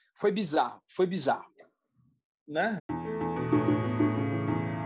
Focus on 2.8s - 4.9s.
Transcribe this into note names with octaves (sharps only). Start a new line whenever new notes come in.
E2
A3
E2
B2
A2
A2
B3
A2
C#3
E3
E2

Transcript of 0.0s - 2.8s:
Foi bizarro, foi bizarro. Né?